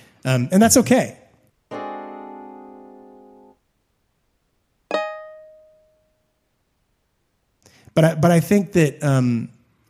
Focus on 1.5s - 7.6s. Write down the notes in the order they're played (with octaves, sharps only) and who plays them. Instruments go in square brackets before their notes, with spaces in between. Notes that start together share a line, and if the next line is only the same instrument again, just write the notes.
[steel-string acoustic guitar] G#3 C4 D4 F#4 G#4 A4
[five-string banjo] D#5 G#5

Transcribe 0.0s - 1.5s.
um, and that's okay.